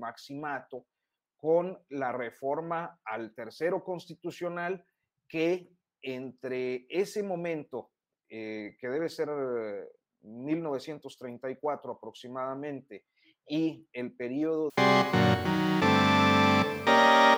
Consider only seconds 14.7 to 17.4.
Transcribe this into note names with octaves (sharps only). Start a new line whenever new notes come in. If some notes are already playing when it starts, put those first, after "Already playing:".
C3 G3 F#4 G#4 D5 C6
F#2 A#2 D3 F#4
D#3 F#3
G2 D3 A3 C4 A5 D6
A#3 C#4 G4 D5 D#5 A#5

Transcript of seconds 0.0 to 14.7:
maximato, con la reforma al tercero constitucional que entre ese momento, eh, que debe ser 1934 aproximadamente, y el periodo